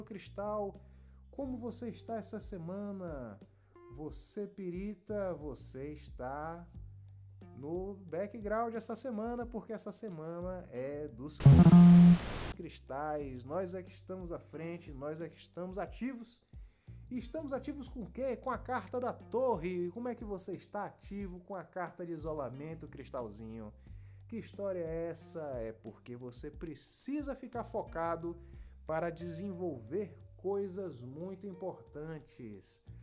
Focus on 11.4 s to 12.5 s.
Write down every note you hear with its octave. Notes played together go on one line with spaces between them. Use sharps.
C#3
E2
F3
E3
F3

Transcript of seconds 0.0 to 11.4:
Cristal, como você está essa semana? Você Pirita, você está no background essa semana, porque essa semana é dos